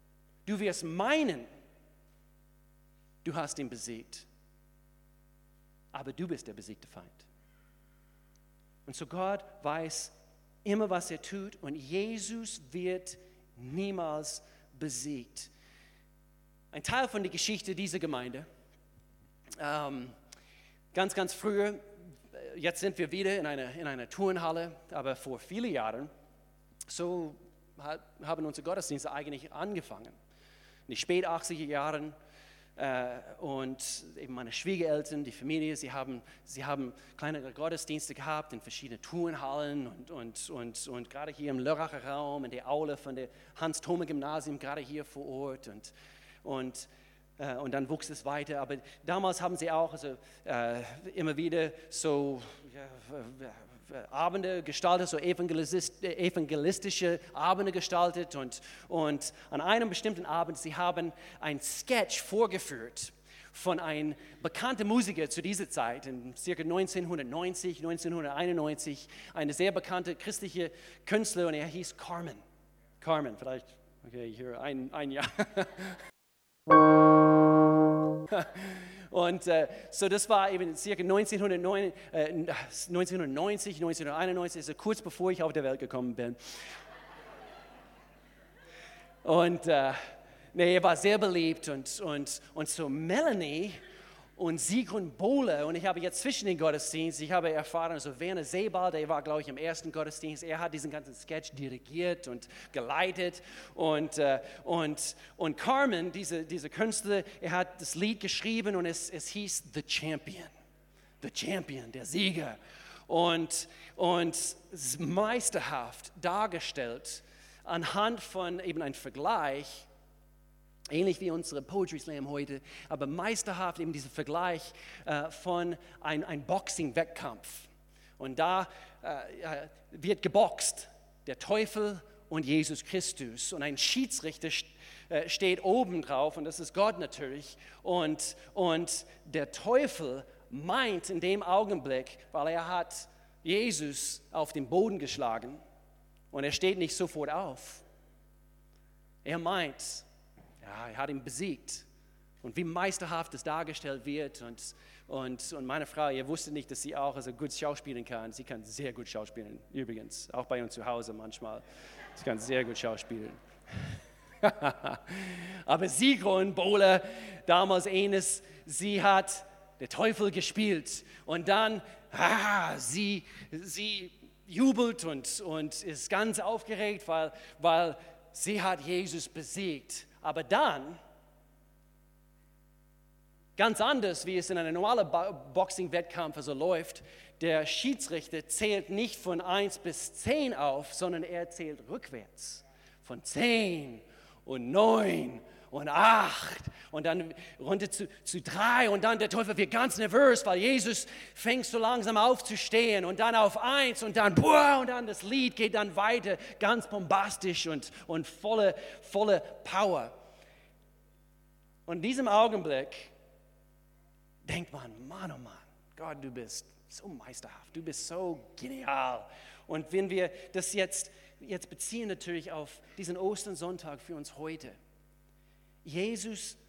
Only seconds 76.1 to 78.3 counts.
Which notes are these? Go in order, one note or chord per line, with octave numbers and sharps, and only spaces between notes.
D#3 C5 C#6 G6